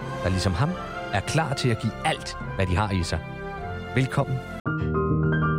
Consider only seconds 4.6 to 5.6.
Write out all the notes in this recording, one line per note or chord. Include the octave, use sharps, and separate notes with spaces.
D#3 D6 F6
D#2
G3 C6 D#6
D#3
D#2 F6
G6
D6 F6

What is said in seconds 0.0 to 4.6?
der ligesom ham er klar til at give alt, hvad de har i sig. Velkommen